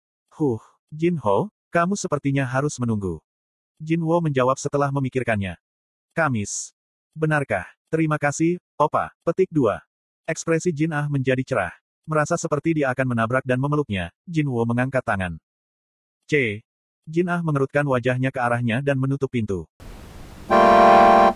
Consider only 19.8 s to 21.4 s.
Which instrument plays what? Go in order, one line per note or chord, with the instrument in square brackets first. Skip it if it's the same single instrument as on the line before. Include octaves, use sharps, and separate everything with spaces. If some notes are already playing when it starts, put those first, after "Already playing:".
[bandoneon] G3 A3 A#3 F4 G5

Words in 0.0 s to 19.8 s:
Huh, Jin Ho, kamu sepertinya harus menunggu. Jin Wo menjawab setelah memikirkannya. Kamis. Benarkah? Terima kasih, Opa. Petik 2. Ekspresi Jin Ah menjadi cerah. Merasa seperti dia akan menabrak dan memeluknya, Jin Wo mengangkat tangan. C. Jin Ah mengerutkan wajahnya ke arahnya dan menutup pintu.